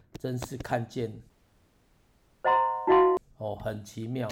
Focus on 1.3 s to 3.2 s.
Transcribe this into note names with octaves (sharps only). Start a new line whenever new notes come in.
C5 D#5 F#5 A#5 C6
E4 F#4 D#5 F5 F#5 C6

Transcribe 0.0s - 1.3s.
真是看见